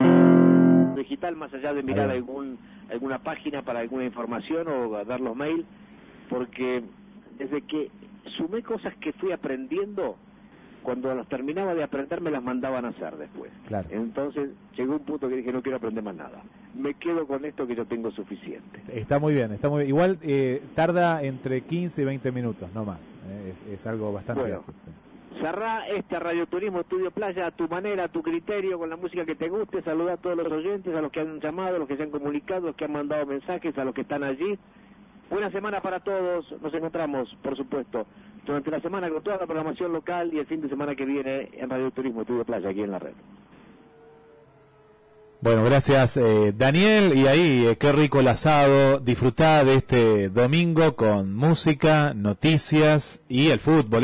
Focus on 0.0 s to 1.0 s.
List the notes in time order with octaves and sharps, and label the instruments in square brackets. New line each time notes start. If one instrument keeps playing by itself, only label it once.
[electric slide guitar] C3 F3